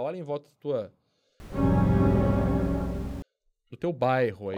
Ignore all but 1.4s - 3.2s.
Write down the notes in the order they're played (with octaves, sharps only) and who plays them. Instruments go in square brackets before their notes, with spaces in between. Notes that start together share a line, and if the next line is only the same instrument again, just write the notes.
[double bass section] F1 B1 G#2 C3 G3 C#4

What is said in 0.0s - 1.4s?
Olha em volta da tua,